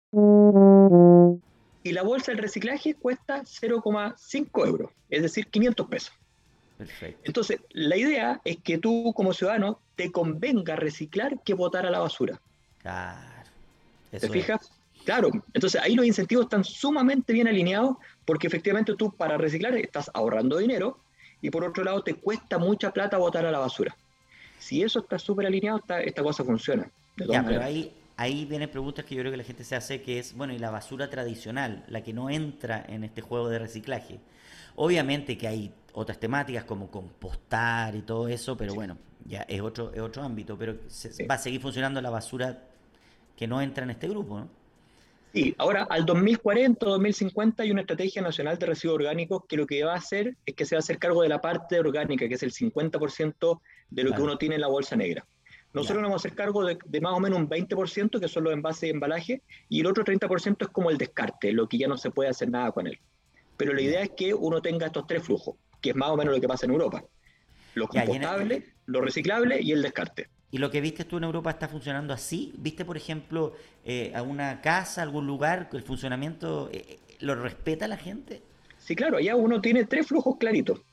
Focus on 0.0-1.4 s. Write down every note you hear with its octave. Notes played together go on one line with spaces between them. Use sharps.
G#3
G3
F3